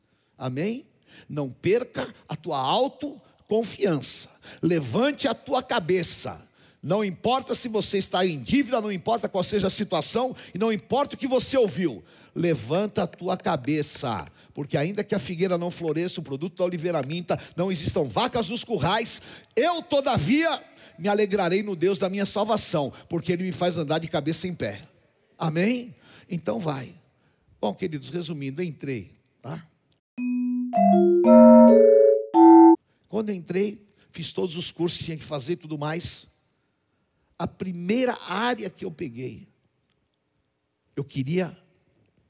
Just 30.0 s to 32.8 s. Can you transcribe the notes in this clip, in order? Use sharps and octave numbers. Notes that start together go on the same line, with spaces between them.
B3
G3 E5 F5
F4
A#3 C5 D#5 A#5 E6
G#4 A4 C#5
E4 F#5 G5 A5